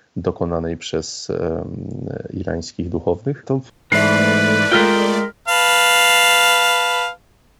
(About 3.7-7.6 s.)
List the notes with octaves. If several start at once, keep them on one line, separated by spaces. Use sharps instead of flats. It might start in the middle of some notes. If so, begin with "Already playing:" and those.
G#2 E3 A3 B4 D5 C7
G#3 F4 A#4 G5 F6 B6
B4 F5 A5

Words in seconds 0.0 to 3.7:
dokonanej przez irańskich duchownych, to